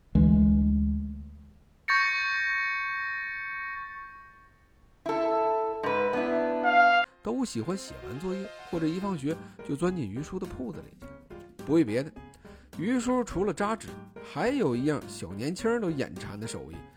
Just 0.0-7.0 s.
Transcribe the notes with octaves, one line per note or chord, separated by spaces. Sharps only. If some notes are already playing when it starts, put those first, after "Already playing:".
D2 E3 G#3
C#6 G6 A6 A#6 C#7
E4 A4
G#2 B4
B3 D4 E4
F5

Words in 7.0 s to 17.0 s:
都喜欢写完作业或者一放学就钻进于叔的铺子里。不为别的，于叔除了扎纸，还有一样小年轻都眼馋的手艺，